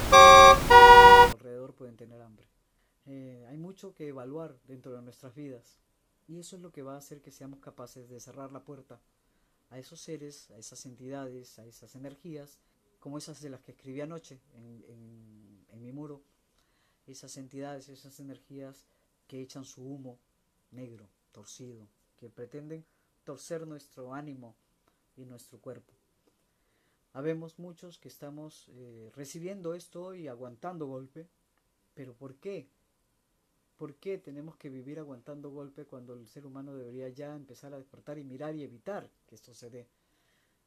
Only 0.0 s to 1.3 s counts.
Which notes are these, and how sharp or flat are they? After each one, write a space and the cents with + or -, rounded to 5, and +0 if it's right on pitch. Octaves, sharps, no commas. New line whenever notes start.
G4 -30 C#5 -35 D6 +0
G4 -45 B4 -35 A#5 +40